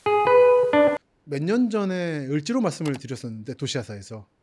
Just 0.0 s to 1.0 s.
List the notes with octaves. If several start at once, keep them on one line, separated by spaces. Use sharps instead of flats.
G#4
B4
D4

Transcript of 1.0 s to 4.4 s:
몇 년 전에 을지로 말씀을 드렸었는데 도시아사에서